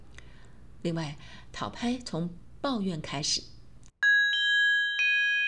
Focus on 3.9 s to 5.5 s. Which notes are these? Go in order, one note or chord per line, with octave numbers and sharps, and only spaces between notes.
G#6
G7
D#7